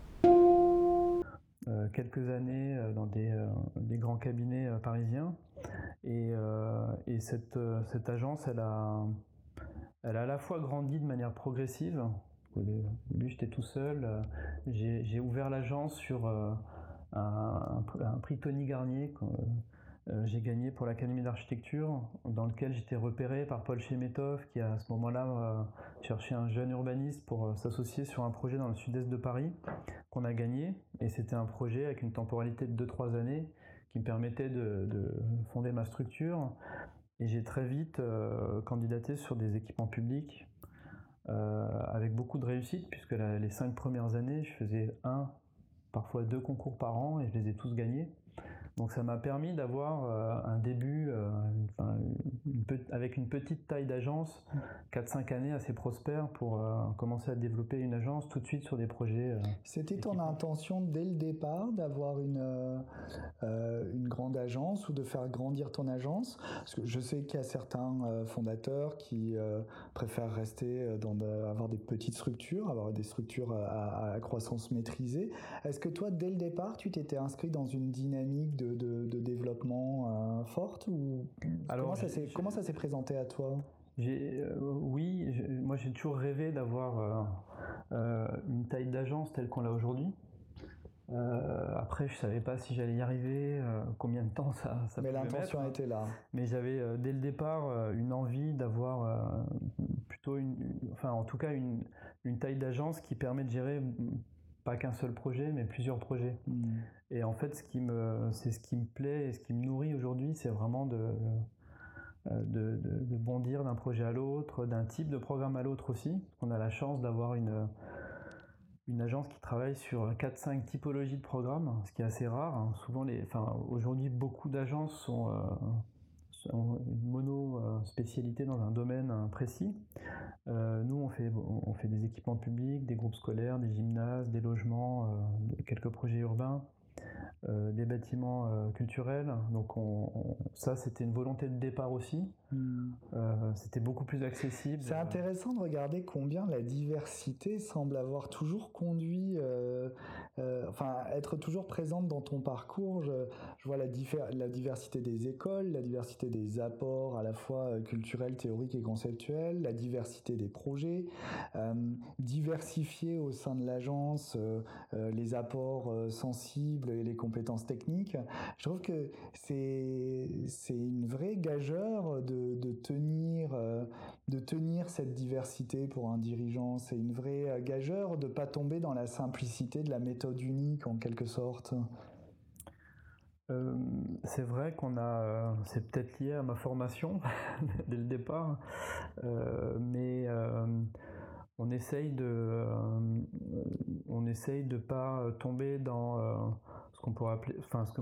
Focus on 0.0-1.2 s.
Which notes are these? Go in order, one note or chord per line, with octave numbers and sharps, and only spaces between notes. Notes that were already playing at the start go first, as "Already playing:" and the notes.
F4